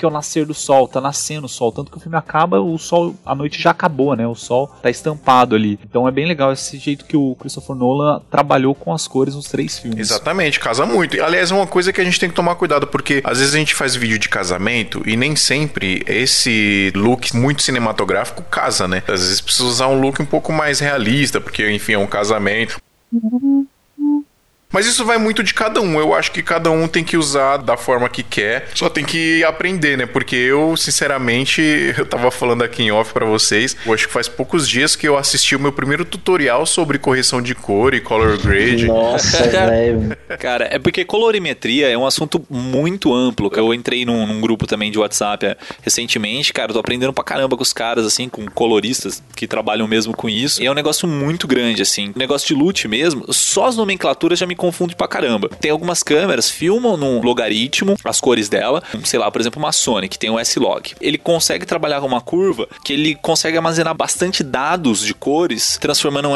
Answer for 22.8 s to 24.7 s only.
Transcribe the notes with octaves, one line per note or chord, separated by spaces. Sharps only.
A#3
A3
B3
C#4
D4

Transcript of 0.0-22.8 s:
Porque é o nascer do sol, tá nascendo o sol. Tanto que o filme acaba, o sol, a noite já acabou, né? O sol tá estampado ali. Então é bem legal esse jeito que o Christopher Nolan trabalhou com as cores nos três filmes. Exatamente, casa muito. Aliás, é uma coisa que a gente tem que tomar cuidado, porque às vezes a gente faz vídeo de casamento e nem sempre esse look muito cinematográfico casa, né? Às vezes precisa usar um look um pouco mais realista, porque, enfim, é um casamento.